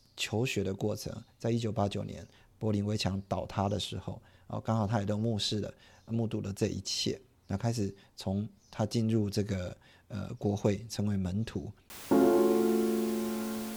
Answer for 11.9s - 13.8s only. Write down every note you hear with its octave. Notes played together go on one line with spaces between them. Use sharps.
A3 C#4 F4 F#4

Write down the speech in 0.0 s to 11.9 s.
求学的过程，在一九八九年柏林围墙倒塌的时候，哦，刚好他也都目视了、目睹了这一切。那开始从他进入这个呃国会，成为门徒，